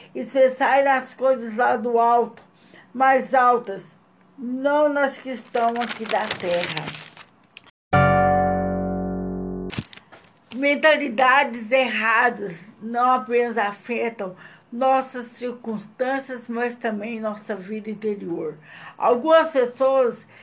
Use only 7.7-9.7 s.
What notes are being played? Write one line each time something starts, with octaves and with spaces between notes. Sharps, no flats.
F#1 D5 F#5 F6